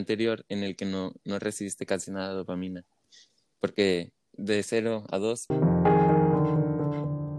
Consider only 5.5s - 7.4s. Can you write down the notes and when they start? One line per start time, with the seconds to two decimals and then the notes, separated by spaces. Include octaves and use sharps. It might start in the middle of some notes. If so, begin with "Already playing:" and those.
Already playing: C3 D#3
5.62 F2
5.85 D#3 G#4
6.09 D#3
6.33 D3
6.56 D3
6.79 D3
7.04 D3